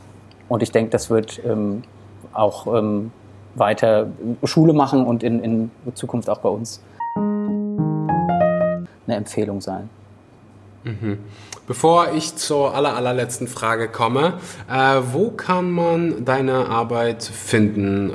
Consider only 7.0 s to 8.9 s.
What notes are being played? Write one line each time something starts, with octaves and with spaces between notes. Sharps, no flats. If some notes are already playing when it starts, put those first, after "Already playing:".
Already playing: A#5
G#3
G#3
D#3
F2 G#5
F5
F2 D#5
D#5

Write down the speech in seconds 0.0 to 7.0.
Und ich denke, das wird ähm, auch ähm, weiter Schule machen und in, in Zukunft auch bei uns